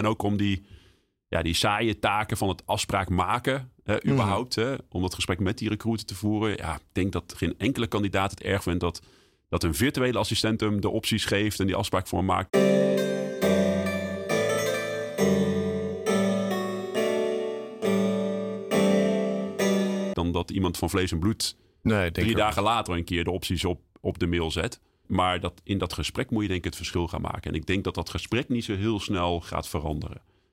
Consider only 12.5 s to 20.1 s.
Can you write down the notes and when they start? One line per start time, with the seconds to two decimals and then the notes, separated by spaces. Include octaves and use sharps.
12.54 D2 C3 G3 C4 D5
12.98 C5
13.42 F#2 E3 G3 D4 C5
13.86 D5
14.30 A2 E3 B3 D5
14.49 A4
14.58 B4
14.66 C5
14.74 D5
15.18 F#2 D3 G3 B4
16.06 A2 G3 B3 A4
16.51 F#4
16.95 B2 A3 D4
17.82 A2 G3 D4
18.71 G2 E3 A3 C4 D4
19.59 B2 G3 B3 D4 B4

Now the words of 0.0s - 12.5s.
En ook om die, ja, die saaie taken van het afspraak maken, eh, überhaupt. Hè, om dat gesprek met die recruiter te voeren. Ja, ik denk dat geen enkele kandidaat het erg vindt dat, dat een virtuele assistent hem de opties geeft en die afspraak voor hem maakt.